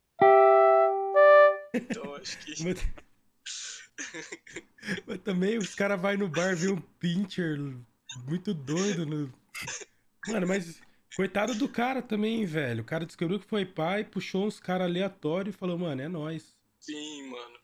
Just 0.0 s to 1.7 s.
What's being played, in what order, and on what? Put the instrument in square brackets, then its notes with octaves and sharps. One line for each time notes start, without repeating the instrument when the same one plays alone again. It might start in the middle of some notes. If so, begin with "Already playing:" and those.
[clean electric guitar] G4 [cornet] E5
[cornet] D5